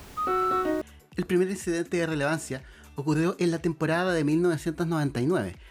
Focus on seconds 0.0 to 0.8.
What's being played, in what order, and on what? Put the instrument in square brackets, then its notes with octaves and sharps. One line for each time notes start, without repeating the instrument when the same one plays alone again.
[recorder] D#6
[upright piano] F#4 [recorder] E6
[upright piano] F#4
D#4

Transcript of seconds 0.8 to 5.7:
El primer incidente de relevancia ocurrió en la temporada de 1999,